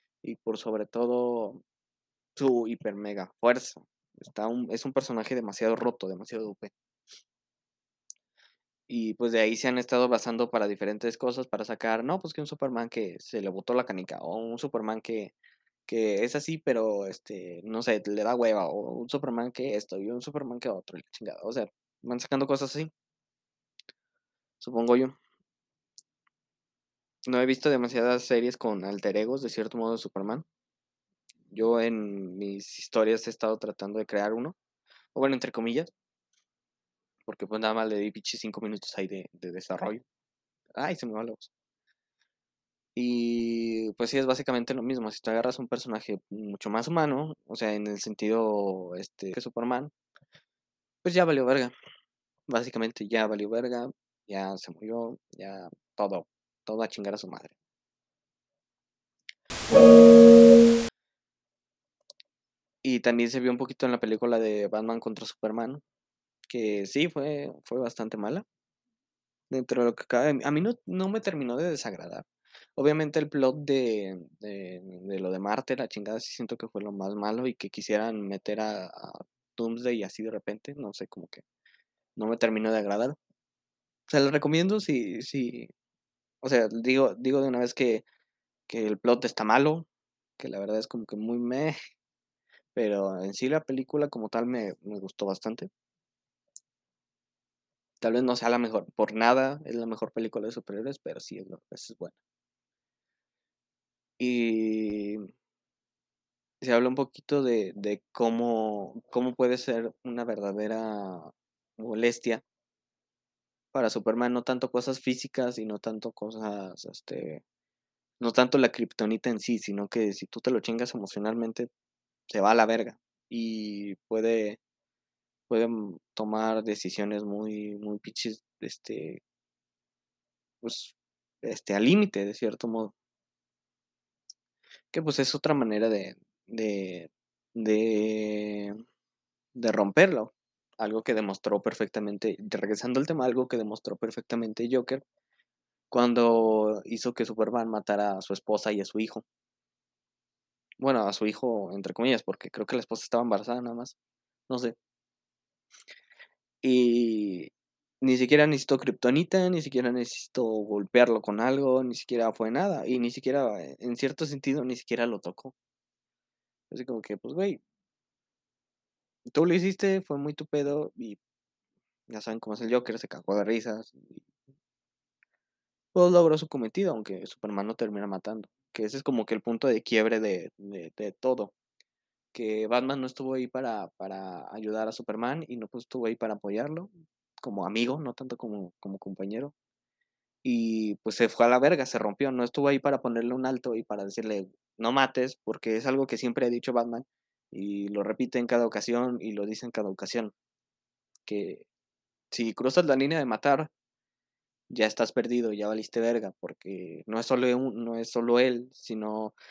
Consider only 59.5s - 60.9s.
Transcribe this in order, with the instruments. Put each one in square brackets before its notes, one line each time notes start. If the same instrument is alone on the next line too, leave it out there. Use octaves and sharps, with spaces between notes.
[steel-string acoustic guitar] E2 C#5 D#5 [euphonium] A#3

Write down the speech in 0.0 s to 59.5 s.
Y por sobre todo su hiper mega fuerza. Está un, es un personaje demasiado roto, demasiado OP. Y pues de ahí se han estado basando para diferentes cosas, para sacar, no, pues que un Superman que se le botó la canica, o un Superman que, que es así, pero este, no sé, le da hueva, o un Superman que esto, y un Superman que otro, chingada. O sea, van sacando cosas así. Supongo yo. No he visto demasiadas series con alter egos, de cierto modo, de Superman. Yo en mis historias he estado tratando de crear uno, o bueno, entre comillas porque pues nada más le di pichi cinco minutos ahí de, desarrollo. Ay, se me va la voz. Y pues sí, es básicamente lo mismo. Si te agarras un personaje mucho más humano, o sea, en el sentido este que Superman, pues ya valió verga. Básicamente ya valió verga, ya se murió, ya todo, todo a chingar a su madre.